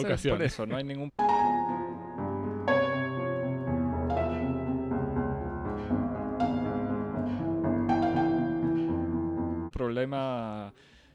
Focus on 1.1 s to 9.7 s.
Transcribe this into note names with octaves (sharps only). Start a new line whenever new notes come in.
G#3 G#5
A#5
F3 G#5
F3
F3
G2
G#3
C3 C#5
C3
F3
C3
E2
E1
F5
F3 E5
C3
C3
C#2
C#2
F3
G#2
G#1
G#3
G#1 F5
G#2
G#3
G1
E3
G1
E3 G5
F5
E3 G5
E3
E3
F2
E3
F2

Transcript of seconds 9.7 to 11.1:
problema.